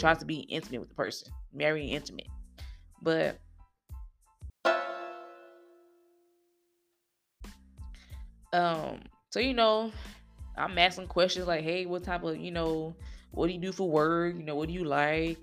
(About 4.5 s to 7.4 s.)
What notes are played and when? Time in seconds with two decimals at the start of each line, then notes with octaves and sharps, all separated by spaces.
4.65 F4 B4 C#5 E5 A5